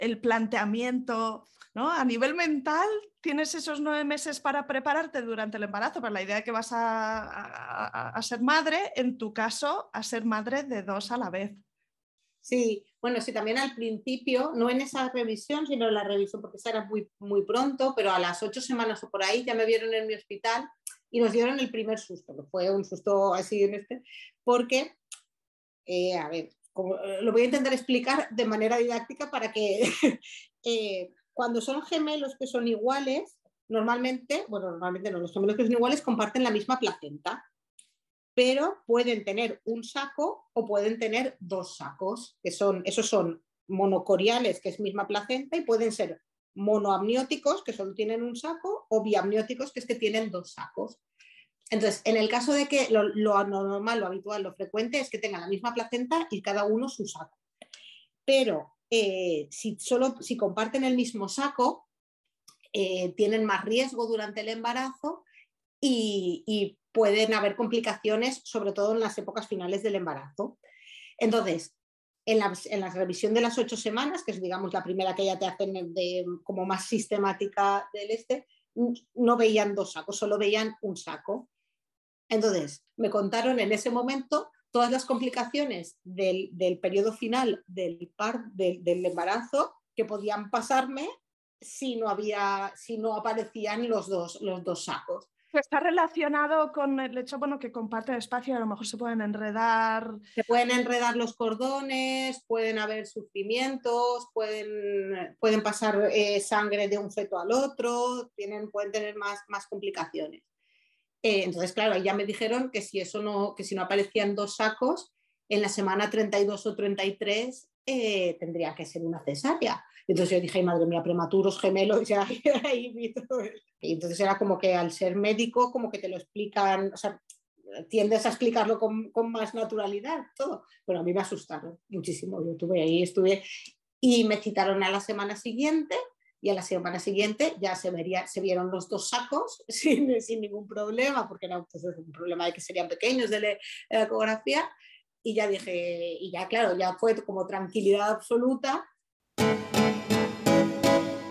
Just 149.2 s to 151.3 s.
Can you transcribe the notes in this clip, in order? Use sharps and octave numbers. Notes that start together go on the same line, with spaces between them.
E2 D3 A3
E2 D3 A3
E2 D3 A3
E3 G#3 C#4 E4
E3 G#3 C#4 E4